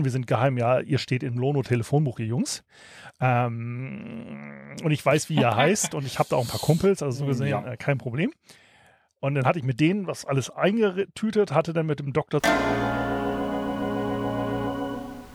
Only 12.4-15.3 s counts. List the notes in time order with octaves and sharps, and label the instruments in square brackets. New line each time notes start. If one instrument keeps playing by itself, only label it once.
[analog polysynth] A#1 G#3 [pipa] A3 D4 F4 [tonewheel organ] B3 C#4 F#5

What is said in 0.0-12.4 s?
Wir sind geheim. Ja, ihr steht im Lono-Telefonbuch, ihr Jungs. Ähm, und ich weiß, wie ihr heißt und ich habe da auch ein paar Kumpels, also so gesehen ja. äh, kein Problem. Und dann hatte ich mit denen was alles eingetütet, hatte dann mit dem Dr.